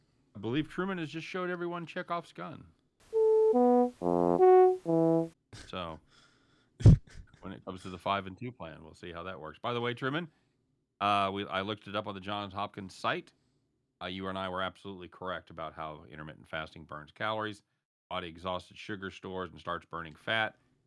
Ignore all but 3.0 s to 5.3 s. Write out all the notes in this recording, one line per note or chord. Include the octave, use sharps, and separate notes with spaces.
A4
B3
F2
F#4
E3